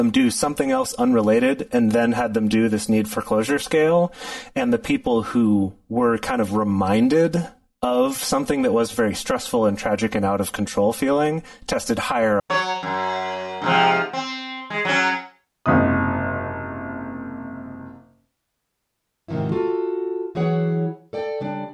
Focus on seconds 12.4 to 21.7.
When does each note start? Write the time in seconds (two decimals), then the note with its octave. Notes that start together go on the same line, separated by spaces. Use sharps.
12.50 F#3 C#5
12.83 F#2
13.62 G#2 C3 F3
14.13 C4
14.70 G#3
14.85 F#3 C#4
15.66 F#1 G#2 C3 D#6
19.28 G#2 C3 D#3 F3 E4
19.52 F4 F#4 A4
20.35 E3 F#3 E4 G#4 C#5 F#5
21.13 A4 D5 G5
21.40 C#3 G3 D4